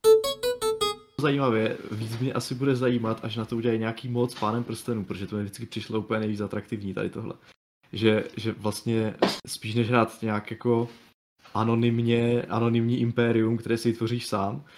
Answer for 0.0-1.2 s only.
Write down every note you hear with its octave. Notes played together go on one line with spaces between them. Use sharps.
A4
C#5
B4
A4
G#4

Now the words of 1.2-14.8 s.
zajímavě, víc mě asi bude zajímat, až na to udělají nějaký mod s pánem prstenů, protože to mi vždycky přišlo úplně nejvíc atraktivní tady tohle. Že, že vlastně spíš než hrát nějak jako anonymně, anonymní impérium, které si tvoříš sám,